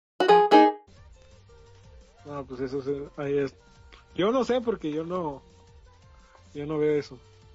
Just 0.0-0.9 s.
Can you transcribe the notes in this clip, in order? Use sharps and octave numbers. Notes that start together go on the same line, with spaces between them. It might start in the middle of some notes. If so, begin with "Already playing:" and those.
F#4
F3 G#4
A#3 D#4 G#4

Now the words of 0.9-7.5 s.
No, pues eso se- ahí es. Yo no sé porque yo no. Yo no veo eso.